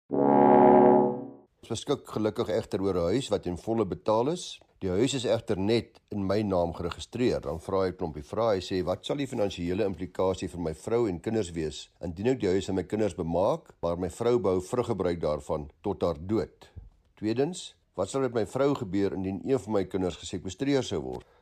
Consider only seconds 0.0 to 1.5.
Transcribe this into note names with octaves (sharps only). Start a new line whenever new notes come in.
C#2 B2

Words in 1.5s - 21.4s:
Ons beskik gelukkig egter oor 'n huis wat in volle betaal is Die huis is egter net in my naam geregistreer. Dan vra hy 'n klompie vrae. Hy sê: "Wat sal die finansiële implikasie vir my vrou en kinders wees indien ek die huis aan my kinders bemaak, maar my vrou bou vruggebruik daarvan tot haar dood?" Tweedens: "Wat sal met my vrou gebeur indien een van my kinders gesekwestreer sou word?"